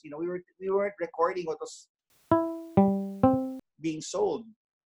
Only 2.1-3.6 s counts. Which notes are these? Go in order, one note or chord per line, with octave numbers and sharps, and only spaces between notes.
E4
G3
C4